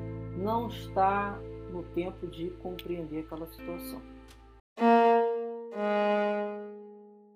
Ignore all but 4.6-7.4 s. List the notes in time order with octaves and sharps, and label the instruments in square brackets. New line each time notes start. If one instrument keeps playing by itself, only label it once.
[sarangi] A#3
G#3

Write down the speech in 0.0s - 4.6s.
não está no tempo de compreender aquela situação.